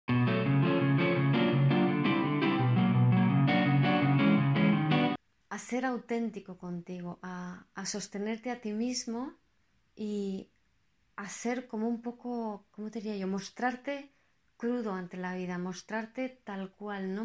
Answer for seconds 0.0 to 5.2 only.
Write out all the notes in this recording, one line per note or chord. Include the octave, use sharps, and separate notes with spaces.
B2
F#3 A3
C#3
F3 A3 C#4
C#3
F3 A3 C#4
C#3
F#3 A#3 D4 F4
C#3
F#3 A#3 D4 F4
D3
G3 C4 E4 G4
D3
G3 C4 E4 G4
B2
F#3 A#3
B2
F#3 A#3
C#3
F#3 A#3 D4 F#4
C#3
F#3 A#3 D4 F#4
C#3
E3 G#3 C#4
C#3
E3 G#3 C#4
D#3
G3 B3 D4 F#4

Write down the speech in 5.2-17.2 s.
a ser auténtico contigo, a, a, sostenerte a ti mismo y a ser como un poco, ¿cómo diría yo? Mostrarte crudo ante la vida, mostrarte tal cual, ¿no?